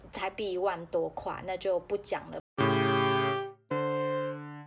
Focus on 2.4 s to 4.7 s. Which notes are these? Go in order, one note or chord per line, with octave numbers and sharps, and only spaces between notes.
A2 C#3 G4
D3 C5